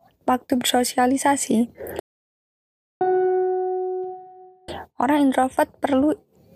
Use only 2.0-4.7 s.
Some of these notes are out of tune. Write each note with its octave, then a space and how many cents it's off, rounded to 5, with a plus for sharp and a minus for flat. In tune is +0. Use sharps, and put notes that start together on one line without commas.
F#4 +0 F#5 +0